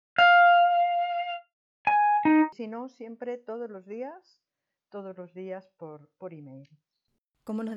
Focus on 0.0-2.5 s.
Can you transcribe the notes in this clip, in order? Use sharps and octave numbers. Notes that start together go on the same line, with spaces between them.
F5
G#5
D#4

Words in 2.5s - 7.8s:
si no, siempre todos los días, todos los días por, por email. Como nos